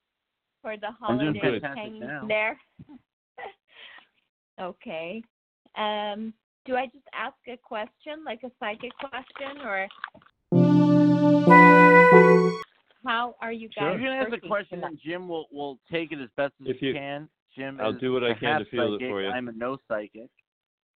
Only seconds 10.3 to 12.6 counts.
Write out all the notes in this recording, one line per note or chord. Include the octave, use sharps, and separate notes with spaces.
C3 F3 D4
F3 B4 F#5
F3 F#4 A4 C#6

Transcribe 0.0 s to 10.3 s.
for the I'm doing holidays? Hanging now. there. okay. Um, do I just ask a question, like a psychic question, or